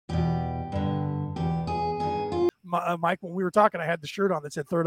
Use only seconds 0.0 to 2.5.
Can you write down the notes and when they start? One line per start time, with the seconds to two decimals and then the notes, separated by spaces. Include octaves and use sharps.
0.09 E2 B2 G4
0.72 G2 D3
1.36 E2 B2 G4
1.67 G#4
2.00 G2 D#3 G#4
2.32 F4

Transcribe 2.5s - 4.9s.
my, uh, Mike, when we were talking, I had the shirt on that said third